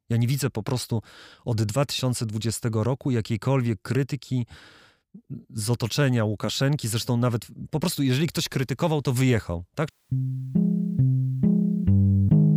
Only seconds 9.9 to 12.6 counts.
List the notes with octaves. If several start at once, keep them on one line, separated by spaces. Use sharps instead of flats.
C3
F3 G#3
C3
F3 G#3
G2
D#3 G#3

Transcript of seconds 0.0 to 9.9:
Ja nie widzę po prostu od 2020 roku jakiejkolwiek krytyki z otoczenia Łukaszenki, zresztą nawet po prostu, jeżeli ktoś krytykował, to wyjechał, tak?